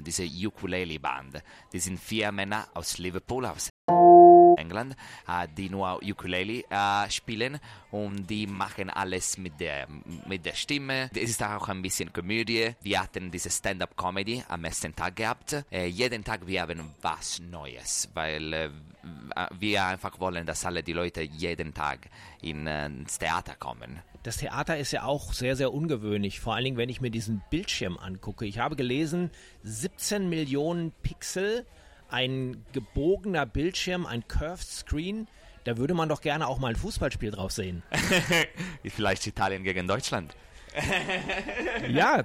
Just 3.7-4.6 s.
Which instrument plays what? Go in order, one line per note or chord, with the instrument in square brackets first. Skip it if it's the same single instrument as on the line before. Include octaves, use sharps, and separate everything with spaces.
[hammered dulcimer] F3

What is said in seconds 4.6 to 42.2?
England, äh, die nur Ukulele äh, spielen und die machen alles mit der, mit der Stimme. Es ist auch ein bisschen Komödie. Wir hatten diese Stand-up-Comedy am ersten Tag gehabt. Jeden Tag wir haben was Neues, weil wir einfach wollen, dass alle die Leute jeden Tag in, ins Theater kommen. Das Theater ist ja auch sehr, sehr ungewöhnlich, vor allen Dingen, wenn ich mir diesen Bildschirm angucke. Ich habe gelesen, 17 Millionen Pixel, ein gebogener Bildschirm, ein Curved Screen. Da würde man doch gerne auch mal ein Fußballspiel drauf sehen. Vielleicht Italien gegen Deutschland. ja,